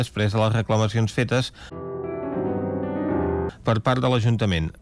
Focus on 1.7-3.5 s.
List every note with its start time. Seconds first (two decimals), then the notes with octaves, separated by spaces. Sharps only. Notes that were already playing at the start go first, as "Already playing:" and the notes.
Already playing: F2 C3 E3
1.94 F#4
2.04 E4
2.14 D4
2.23 C#4
2.32 G2 D#3 F#3 C4
2.45 B3
2.58 C4
2.70 C#4
2.83 D4
2.95 D#4
3.08 E2 C3 F3 G#4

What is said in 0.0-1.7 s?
després de les reclamacions fetes